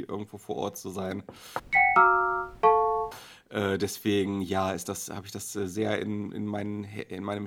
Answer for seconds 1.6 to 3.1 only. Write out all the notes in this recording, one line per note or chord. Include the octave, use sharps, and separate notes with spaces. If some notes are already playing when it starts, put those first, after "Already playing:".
F#5 G5 B6 C#7
F#4 F5 A#5 D6 E6 F6
A4 F5 A5 C#6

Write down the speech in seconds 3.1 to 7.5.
Äh, deswegen, ja, ist das, habe ich das äh, sehr in, in, meinen, in meinem